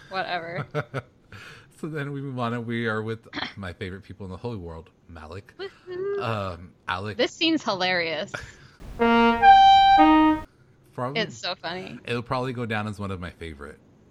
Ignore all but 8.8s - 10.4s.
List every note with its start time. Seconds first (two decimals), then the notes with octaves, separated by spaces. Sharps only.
9.00 A#3
9.43 G5
9.98 D#4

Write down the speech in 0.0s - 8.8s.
Whatever. So then we move on, and we are with my favorite people in the whole world, Malec. Um, Alec. this scene's hilarious.